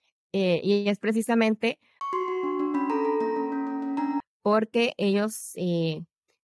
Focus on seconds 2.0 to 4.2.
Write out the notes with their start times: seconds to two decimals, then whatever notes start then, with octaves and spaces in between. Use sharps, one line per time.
2.01 C#6
2.13 F#4 C6
2.28 F#4
2.43 D4
2.59 D4
2.74 C#4 B5
2.90 A4 A#5
3.05 A4
3.20 A#3 A#5
3.36 C#4
3.52 C#4
3.67 C#4
3.82 C#4
3.97 D4 A#5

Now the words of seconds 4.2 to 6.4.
porque ellos eh,